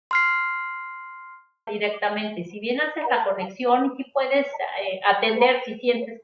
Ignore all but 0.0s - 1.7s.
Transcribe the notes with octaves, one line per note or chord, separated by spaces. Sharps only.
C6 F6 C7